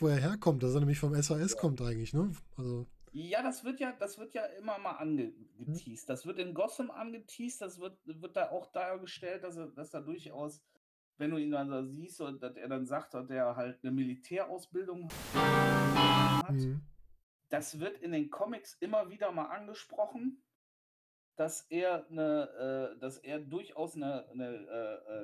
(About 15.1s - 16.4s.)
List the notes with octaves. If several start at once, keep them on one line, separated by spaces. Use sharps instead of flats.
C#3 E3 G3 B3 G4 A#4
C2 D4 E4 G#5 B5